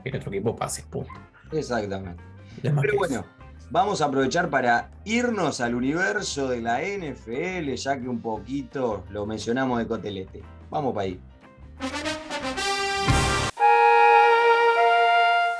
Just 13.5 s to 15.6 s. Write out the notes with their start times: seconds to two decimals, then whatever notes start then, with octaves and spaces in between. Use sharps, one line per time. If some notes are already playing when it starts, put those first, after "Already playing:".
13.61 A#4 G#5
14.77 F5